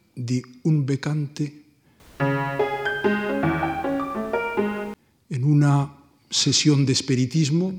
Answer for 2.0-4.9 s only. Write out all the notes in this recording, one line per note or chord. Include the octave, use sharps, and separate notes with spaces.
C#3
G#4
G6
G#3
C#4
E2
G5
C#4
D6
A3
A#4
G#3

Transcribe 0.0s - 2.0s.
de un becante